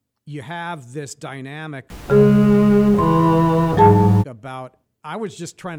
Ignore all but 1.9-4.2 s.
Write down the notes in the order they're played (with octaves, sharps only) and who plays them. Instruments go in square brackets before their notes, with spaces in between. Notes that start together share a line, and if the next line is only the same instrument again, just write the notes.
[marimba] C#3 G#4 [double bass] G#3
[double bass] E3 [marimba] C6
[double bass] G#2 [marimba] F#3 G#4 A5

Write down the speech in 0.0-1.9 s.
you have this dynamic